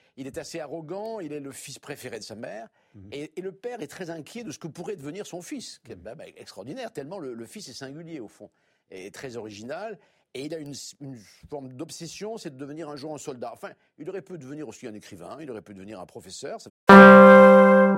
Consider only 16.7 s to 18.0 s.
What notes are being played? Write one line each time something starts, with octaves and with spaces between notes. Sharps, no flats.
G3 C5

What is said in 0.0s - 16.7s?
il est assez arrogant. Il est le fils préféré de sa mère, mm. et, et, le père est très inquiet de ce que pourrait devenir son fils. Est, bah, bah, extraordinaire, tellement le, le fils est singulier au fond et très original. Et il a une, forme d'obsession, c'est de devenir un jour un soldat. Enfin, il aurait pu devenir aussi un écrivain, il aurait pu devenir un professeur, ça